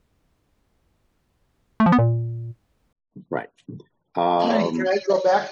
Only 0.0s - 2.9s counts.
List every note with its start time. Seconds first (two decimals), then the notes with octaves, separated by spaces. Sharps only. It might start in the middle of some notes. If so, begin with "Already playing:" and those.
1.80 A3
1.86 F3
1.92 B3
1.99 A#2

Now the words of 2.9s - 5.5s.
Right. Um, Can I go back